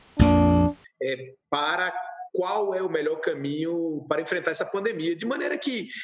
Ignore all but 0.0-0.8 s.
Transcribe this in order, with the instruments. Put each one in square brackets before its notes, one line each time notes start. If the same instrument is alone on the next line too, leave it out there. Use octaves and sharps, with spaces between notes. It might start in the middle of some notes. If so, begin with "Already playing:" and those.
[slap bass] A#1 F2 A#3 [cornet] D4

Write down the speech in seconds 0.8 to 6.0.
é, para qual é o melhor caminho para enfrentar essa pandemia. De maneira que,